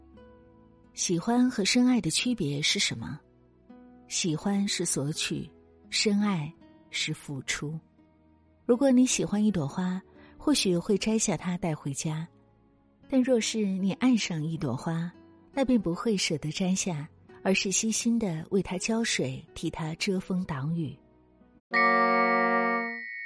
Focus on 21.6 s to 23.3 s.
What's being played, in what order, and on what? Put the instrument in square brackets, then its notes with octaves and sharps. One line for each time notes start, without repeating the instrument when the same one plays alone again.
[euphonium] F#3 [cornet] A#3 [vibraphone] D6 [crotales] A#6 B6 C#7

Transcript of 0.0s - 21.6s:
喜欢和深爱的区别是什么？”喜欢是索取，深爱是付出。如果你喜欢一朵花，或许会摘下它带回家；但若是你爱上一朵花，那便不会舍得摘下，而是悉心的为它浇水，替它遮风挡雨。